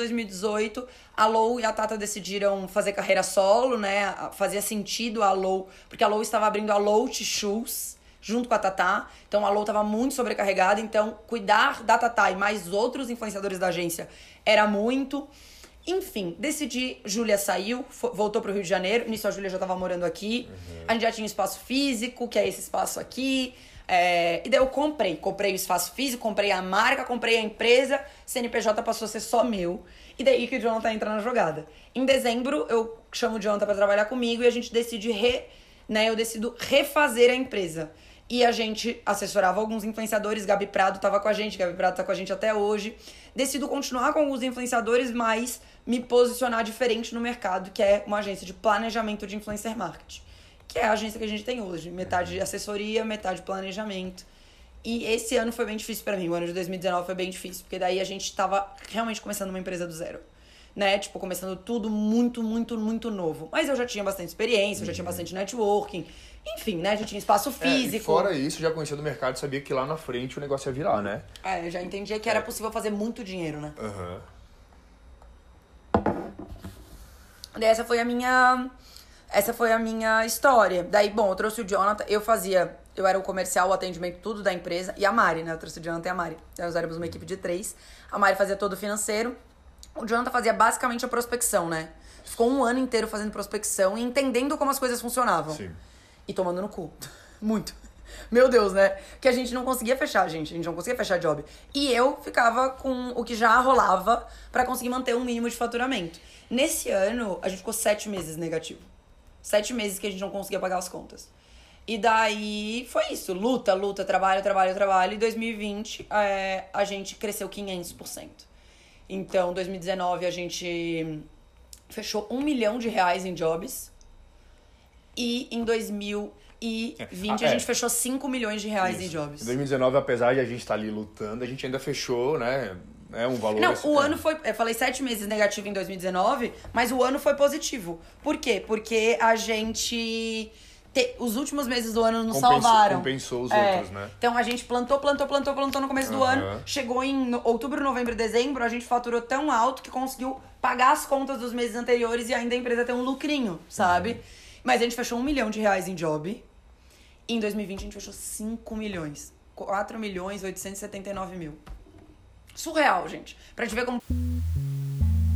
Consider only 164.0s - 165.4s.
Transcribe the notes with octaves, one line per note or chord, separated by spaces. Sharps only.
E2 B3
C#3
E2 A3